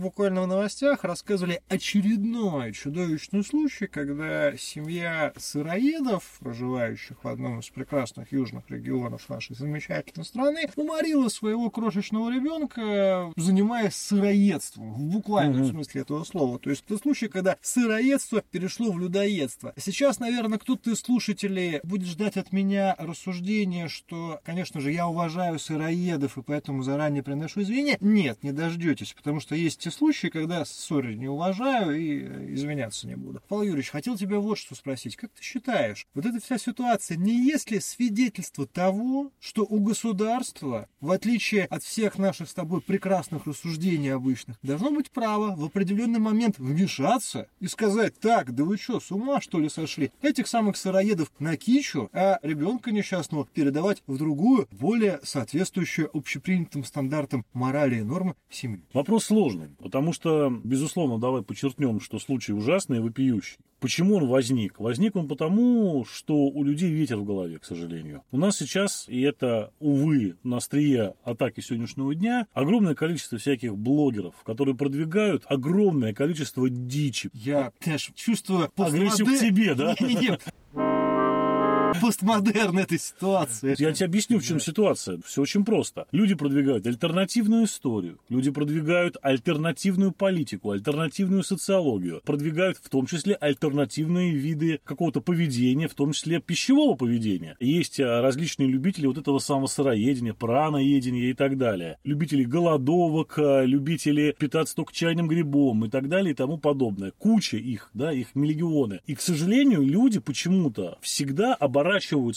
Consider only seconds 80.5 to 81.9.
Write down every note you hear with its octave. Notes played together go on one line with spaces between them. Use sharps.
D3 G3 C4 D#4
G4
G#4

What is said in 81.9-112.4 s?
постмодерн этой ситуации. Я тебе объясню, в чем ситуация. Все очень просто. Люди продвигают альтернативную историю, люди продвигают альтернативную политику, альтернативную социологию, продвигают в том числе альтернативные виды какого-то какого-то поведения, в том числе пищевого поведения. Есть а, различные любители вот этого самого сыроедения, праноедения и так далее. Любители голодовок, а, любители питаться только чайным грибом и так далее и тому подобное. Куча их, да, их миллионы. И, к сожалению, люди почему-то всегда оборачивают